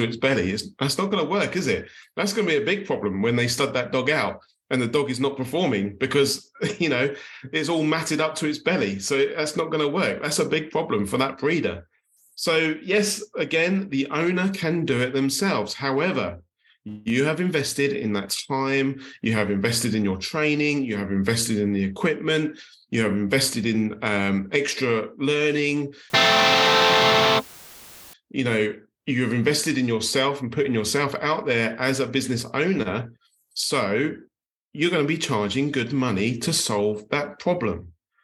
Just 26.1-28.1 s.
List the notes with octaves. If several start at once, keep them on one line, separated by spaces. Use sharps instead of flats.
A3 C4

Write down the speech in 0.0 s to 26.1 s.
its belly. It's, that's not going to work, is it? That's going to be a big problem when they stud that dog out and the dog is not performing because you know it's all matted up to its belly. So that's not going to work. That's a big problem for that breeder. So, yes, again, the owner can do it themselves. However, you have invested in that time, you have invested in your training, you have invested in the equipment, you have invested in um, extra learning,